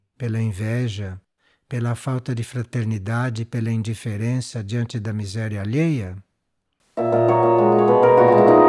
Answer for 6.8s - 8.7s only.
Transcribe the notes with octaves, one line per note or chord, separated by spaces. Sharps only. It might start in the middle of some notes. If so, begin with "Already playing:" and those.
A#2 E5
A#2 D#5
F#3 C#5
A#2
G#3
G#3
C#5
B2 B4
B2 A#4
A#2 F#4
G#3 F#4
E4
A#2 D#4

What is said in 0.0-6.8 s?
pela inveja, pela falta de fraternidade pela indiferença diante da miséria alheia?